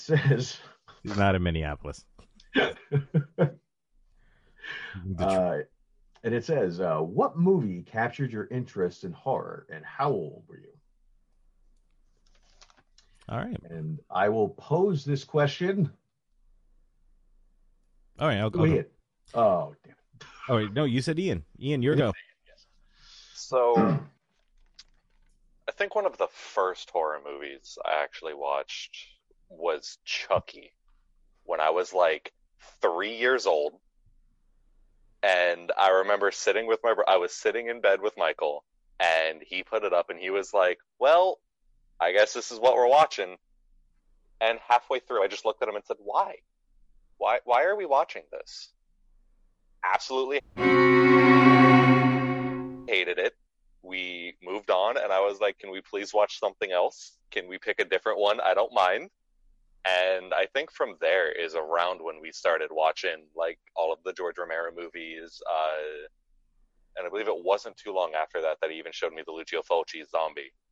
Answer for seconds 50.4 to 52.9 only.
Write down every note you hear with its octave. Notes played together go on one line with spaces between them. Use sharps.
C3 C4 C#4 F#4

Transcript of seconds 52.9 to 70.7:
hated it. We moved on, and I was like, "Can we please watch something else? Can we pick a different one? I don't mind." And I think from there is around when we started watching like all of the George Romero movies. Uh, and I believe it wasn't too long after that that he even showed me the Lucio Fulci Zombie.